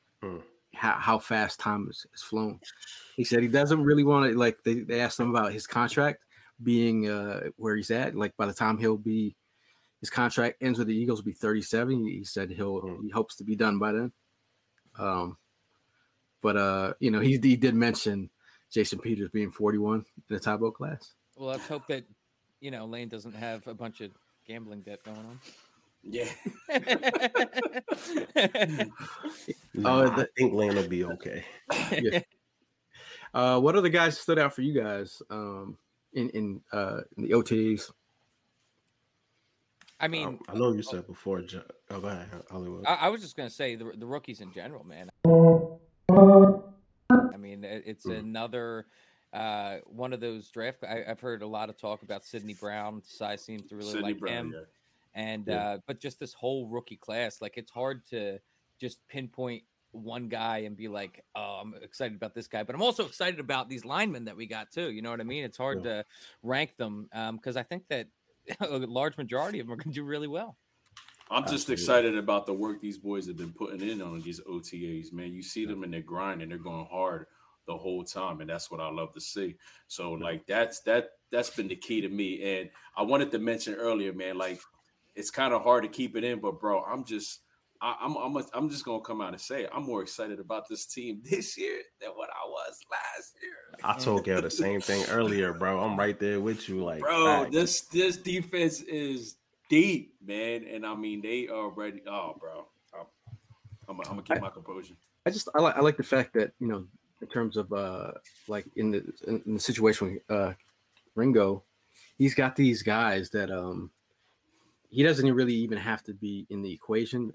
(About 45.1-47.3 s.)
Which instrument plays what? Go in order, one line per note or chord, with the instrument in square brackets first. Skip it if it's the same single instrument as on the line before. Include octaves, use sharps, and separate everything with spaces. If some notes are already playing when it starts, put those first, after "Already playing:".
[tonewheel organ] E3
F#3
G3
B3